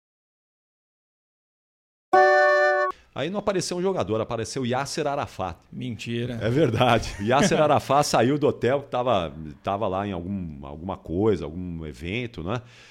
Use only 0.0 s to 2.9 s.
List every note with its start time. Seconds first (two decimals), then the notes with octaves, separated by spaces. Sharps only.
2.13 F#4 D5